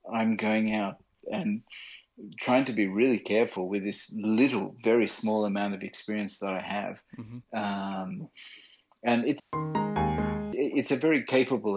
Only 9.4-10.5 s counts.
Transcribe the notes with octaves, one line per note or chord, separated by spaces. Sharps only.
D#3 C6
G#3 A#5
D#2 G#5
G#3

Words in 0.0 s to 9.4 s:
I'm going out and trying to be really careful with this little, very small amount of experience that I have. Mhm. Um, and it,